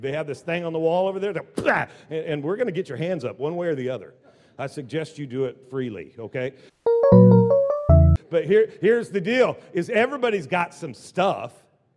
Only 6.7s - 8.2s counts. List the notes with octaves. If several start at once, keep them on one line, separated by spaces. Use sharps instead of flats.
A#4
C#5
A#2 F#3 B4
A#4
C#5
D5
E2 C#3 E3 E5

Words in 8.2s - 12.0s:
But here, here's the deal is everybody's got some stuff,